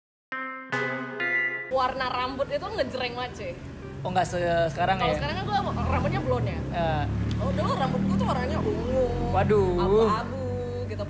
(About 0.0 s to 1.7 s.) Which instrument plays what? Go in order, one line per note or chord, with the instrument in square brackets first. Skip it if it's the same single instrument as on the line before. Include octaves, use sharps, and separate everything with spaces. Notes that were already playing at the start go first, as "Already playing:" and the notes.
[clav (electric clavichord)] C4
[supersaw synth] C3 G#4 C5 [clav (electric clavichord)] B3
[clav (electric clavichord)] F4 [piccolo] B6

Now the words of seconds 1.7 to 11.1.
warna rambut itu ngejreng banget cuy. oh nggak se- sekarang Kalau ya sekarang kan gue rambutnya blonde ya. Eh, Oh dulu rambut gue tuh warnanya ungu, Waduh. abu-abu, gitu,